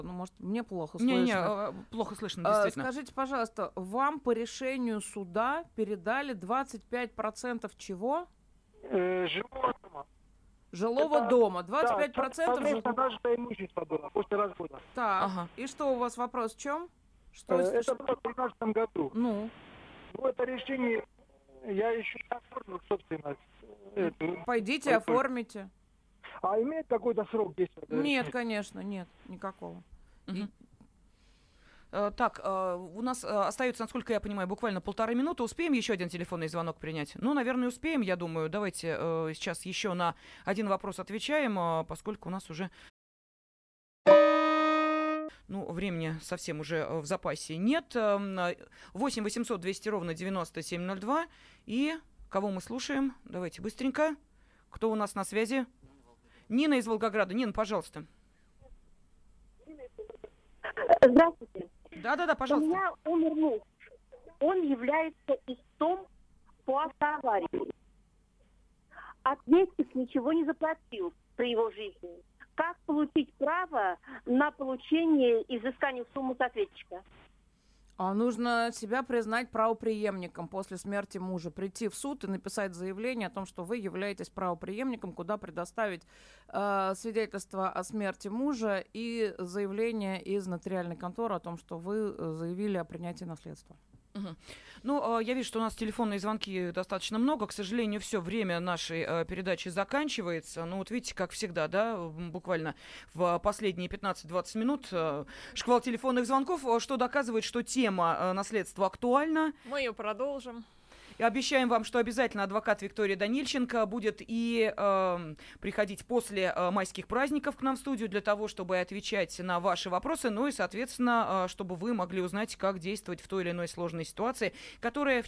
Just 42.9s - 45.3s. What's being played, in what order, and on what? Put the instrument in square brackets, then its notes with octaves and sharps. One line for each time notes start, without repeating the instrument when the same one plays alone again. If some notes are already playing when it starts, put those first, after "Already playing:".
[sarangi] D#4 [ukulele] D5 B5